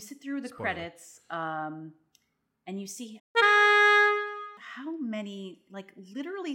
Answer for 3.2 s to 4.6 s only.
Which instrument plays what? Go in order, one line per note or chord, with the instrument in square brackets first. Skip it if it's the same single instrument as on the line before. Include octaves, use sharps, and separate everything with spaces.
[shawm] A#4
G#4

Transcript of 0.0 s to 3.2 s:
sit through the Spoiler. credits, um, and you see